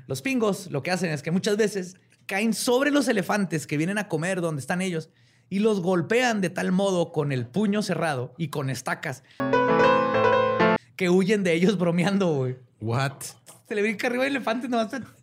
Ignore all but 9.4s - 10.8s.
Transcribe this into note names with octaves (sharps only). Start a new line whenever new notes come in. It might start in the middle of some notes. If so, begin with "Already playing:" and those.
Already playing: C3 A3 C#5
B4
E3 A3
B4
C5
A2 C5
B4
C5
F3 A3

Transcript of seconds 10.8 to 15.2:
que huyen de ellos bromeando, güey. What? Se le brinca arriba el elefante nomás y